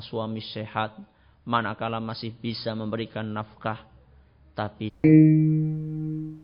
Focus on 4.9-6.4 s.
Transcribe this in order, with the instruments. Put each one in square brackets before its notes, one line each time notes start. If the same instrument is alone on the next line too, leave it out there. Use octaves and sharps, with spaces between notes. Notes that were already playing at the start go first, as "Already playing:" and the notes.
[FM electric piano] D#3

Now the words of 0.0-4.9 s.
suami sehat, manakala masih bisa memberikan nafkah, tapi